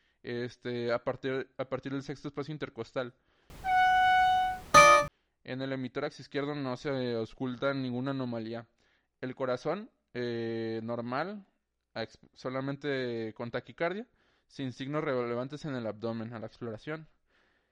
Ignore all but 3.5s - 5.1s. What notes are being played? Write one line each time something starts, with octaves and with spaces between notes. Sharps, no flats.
F#5
D4 F4 D#5 D#6 D7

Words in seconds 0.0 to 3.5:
Este, a partir, a partir del sexto espacio intercostal.